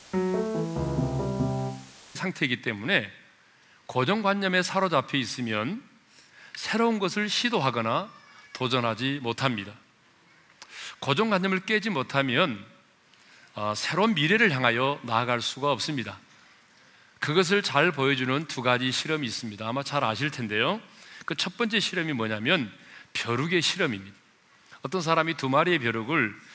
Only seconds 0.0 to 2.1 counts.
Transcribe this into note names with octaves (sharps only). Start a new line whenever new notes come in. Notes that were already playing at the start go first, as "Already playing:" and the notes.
F#3
A3
E3
C#2
C3
G3
C3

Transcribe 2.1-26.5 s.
상태이기 때문에 고정관념에 사로잡혀 있으면 새로운 것을 시도하거나 도전하지 못합니다. 고정관념을 깨지 못하면 어, 새로운 미래를 향하여 나아갈 수가 없습니다. 그것을 잘 보여주는 두 가지 실험이 있습니다. 아마 잘 아실 텐데요. 그첫 번째 실험이 뭐냐면 벼룩의 실험입니다. 어떤 사람이 두 마리의 벼룩을